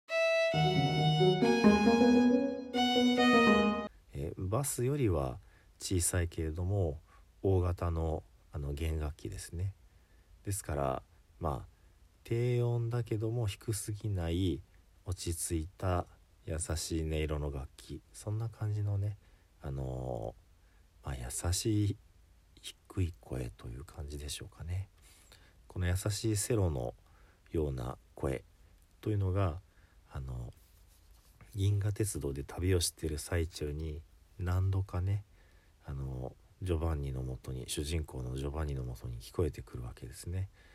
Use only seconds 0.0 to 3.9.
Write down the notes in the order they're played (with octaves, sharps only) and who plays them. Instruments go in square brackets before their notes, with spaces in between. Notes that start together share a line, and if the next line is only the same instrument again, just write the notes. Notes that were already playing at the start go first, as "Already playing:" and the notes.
[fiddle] E5
[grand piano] D#3 [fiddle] F#5
[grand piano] F#3
C#3
D#3
D#3
F#3
[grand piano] A#3 [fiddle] G#5
[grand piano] G#3
A#3
B3
B3
C#4
[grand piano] B3 [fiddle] F#5
[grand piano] B3
[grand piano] B3 [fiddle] D#5
[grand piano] A#3
G#3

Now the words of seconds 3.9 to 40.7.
えバスよりは小さいけれども大型のあの弦楽器ですね。ですからまあ低音だけども低すぎない落ち着いた優しい音色の楽器。そんな感じのねあのまあ、優しい低い声という感じでしょうかね。この優しいセロのような声というのがあの銀河鉄道で旅をしてる最中に何度かねあのジョバンニのもとに主人公のジョバンニのもとに聞こえてくるわけですね。